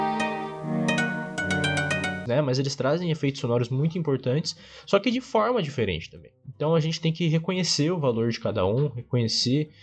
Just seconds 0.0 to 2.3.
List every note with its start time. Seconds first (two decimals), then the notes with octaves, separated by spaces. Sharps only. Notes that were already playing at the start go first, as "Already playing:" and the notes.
Already playing: D#3 A3 D#4 G4
0.20 D#5
0.59 D#3 F#3 A#3
0.88 D#5
0.98 F#5
1.37 F#2 D3 F#3 F#5
1.50 F#5
1.64 G5
1.77 F#5
1.91 D#5
2.04 F#5